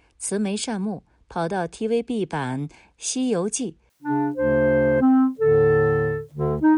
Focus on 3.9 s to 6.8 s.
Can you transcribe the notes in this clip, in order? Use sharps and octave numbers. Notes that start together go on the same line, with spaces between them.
C#3 D4
D2 C#3 D4 C5
C4
D#2 A2 D3 A4
D2 D3
D#4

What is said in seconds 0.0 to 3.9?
慈眉善目，跑到 TVB 版《西游记》。